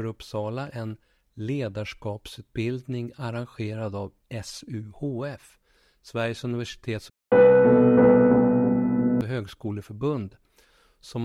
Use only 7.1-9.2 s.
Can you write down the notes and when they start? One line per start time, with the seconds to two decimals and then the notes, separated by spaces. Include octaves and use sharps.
7.32 C2 B4
7.64 B2 A4
7.97 C2 B4
8.31 C2
8.63 C2
8.97 B2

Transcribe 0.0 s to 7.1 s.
Uppsala en ledarskapsutbildning arrangerad av SUHF, Sveriges universitets